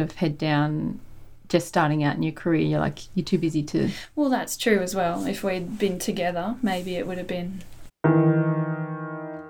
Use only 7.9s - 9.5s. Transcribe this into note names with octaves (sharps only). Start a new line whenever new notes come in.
D#3 E3 D#4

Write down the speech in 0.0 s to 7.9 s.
of head down just starting out in your career, you're like you're too busy to Well, that's true as well. If we'd been together, maybe it would have been,